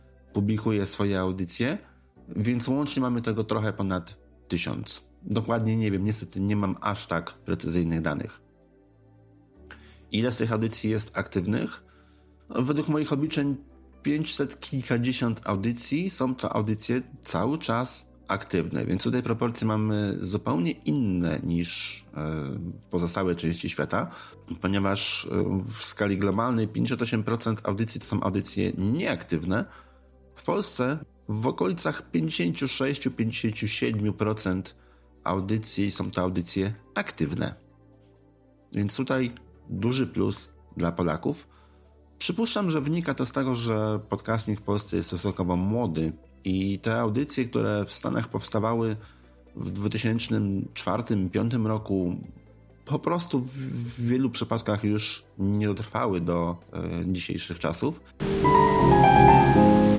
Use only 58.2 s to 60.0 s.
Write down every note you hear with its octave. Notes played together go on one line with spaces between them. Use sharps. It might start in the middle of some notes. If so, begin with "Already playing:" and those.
Already playing: D#2 D3 G3
D#2 D3 G3 B5
A#5
B5
C#2 C3 F3 A#5
G#5
G5
C#2 C3 F3 G#5
A5
G#5
G#2 F3 G#3 C4